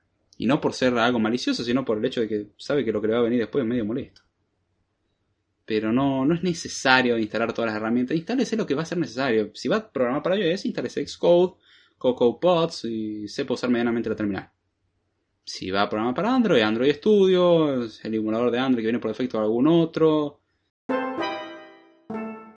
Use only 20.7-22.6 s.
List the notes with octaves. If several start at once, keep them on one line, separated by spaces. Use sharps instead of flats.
C4 A4 B4 C5 A5
E4 G4 D#5 G5 B5
A3 A4